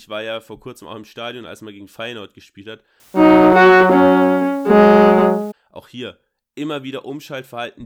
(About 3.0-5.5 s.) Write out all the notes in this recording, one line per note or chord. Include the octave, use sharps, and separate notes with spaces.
F#3 D#4
F#4
C#4
F#3 G#3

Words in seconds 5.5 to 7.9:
Auch hier immer wieder Umschaltverhalten.